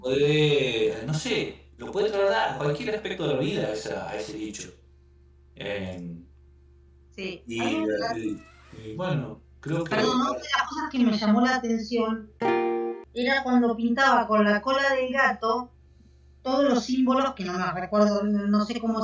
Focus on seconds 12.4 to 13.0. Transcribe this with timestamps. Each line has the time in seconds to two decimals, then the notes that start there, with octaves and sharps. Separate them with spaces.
12.42 A#3
12.45 G4
12.48 F4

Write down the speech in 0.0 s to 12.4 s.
puede, no sé, lo puede trasladar a cualquier aspecto de la vida a, esa, a ese dicho. Eh, Sí. y, y, y, bueno, creo que... Perdón, una de las cosas que me llamó la atención